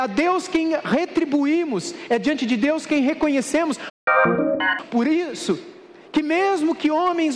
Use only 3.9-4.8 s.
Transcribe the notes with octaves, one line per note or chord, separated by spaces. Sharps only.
C5 D#5 F5 G5 A#5 D6
F3 A#3
C#4 D#4
F#5 G#5 A#5 C6 F#6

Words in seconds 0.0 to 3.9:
a Deus quem retribuímos, é diante de Deus quem reconhecemos.